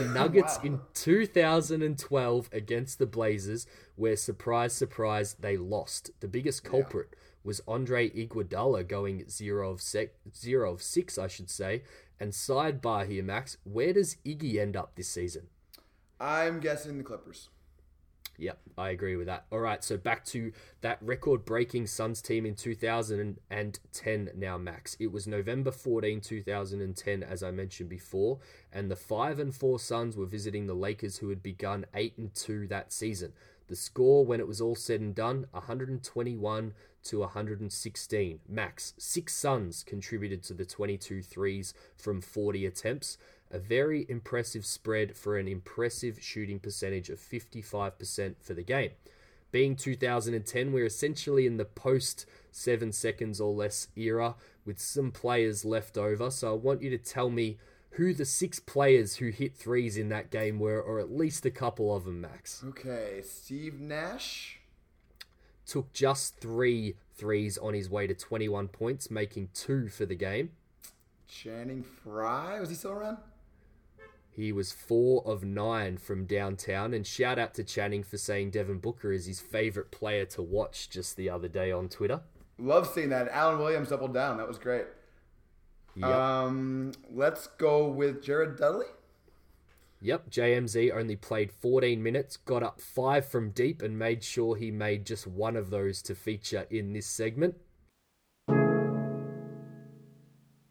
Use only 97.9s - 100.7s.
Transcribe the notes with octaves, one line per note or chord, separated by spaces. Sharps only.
C#3 E3 A3 G#4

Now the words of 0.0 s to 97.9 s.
The Nuggets Wow. in 2012 against the Blazers, where surprise, surprise, they lost. The biggest culprit was Andre Iguodala going zero of sec- zero of six, I should say. And sidebar here, Max, where does Iggy end up this season? I'm guessing the Clippers. Yep, I agree with that. All right, so back to that record breaking Suns team in 2010 now, Max. It was November 14, 2010, as I mentioned before, and the 5 and 4 Suns were visiting the Lakers, who had begun 8 and 2 that season. The score, when it was all said and done, 121 to 116. Max, six Suns contributed to the 22 threes from 40 attempts. A very impressive spread for an impressive shooting percentage of 55% for the game. Being 2010, we're essentially in the post seven seconds or less era with some players left over. So I want you to tell me who the six players who hit threes in that game were, or at least a couple of them, Max. Okay, Steve Nash. Took just three threes on his way to 21 points, making two for the game. Channing Frye. Was he still around? He was four of nine from downtown, and shout out to Channing for saying Devin Booker is his favorite player to watch just the other day on Twitter. Love seeing that. Alan Williams doubled down. That was great. Yep. Um, let's go with Jared Dudley. Yep, JMZ only played 14 minutes, got up five from deep, and made sure he made just one of those to feature in this segment.